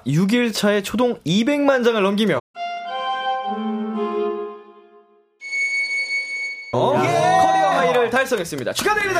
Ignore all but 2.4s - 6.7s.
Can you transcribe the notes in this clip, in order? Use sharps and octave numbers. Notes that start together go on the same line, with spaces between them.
F5
C5 G5
G#3 A3
F4 G#4
C#7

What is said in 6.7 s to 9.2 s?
커리어 하이를 달성했습니다. 축하드립니다.